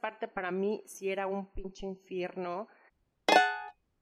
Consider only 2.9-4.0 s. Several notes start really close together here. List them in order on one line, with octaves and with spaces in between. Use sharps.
G#4 A5 F#5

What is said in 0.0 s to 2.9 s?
parte para mí sí era un pinche infierno,